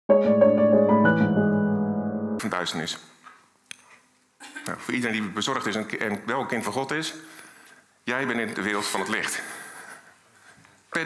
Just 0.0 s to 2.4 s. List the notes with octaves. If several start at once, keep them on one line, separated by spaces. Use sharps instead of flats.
G#3 C#5
A2 D5
D4 C#5
A2 D5
G#3 C#5
A2 B5
E3 F#6
G#2
G#3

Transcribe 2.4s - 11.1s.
van duisternis. Nou, voor iedereen die bezorgd is en wel een kind van God is, jij bent in de wereld van het licht. Per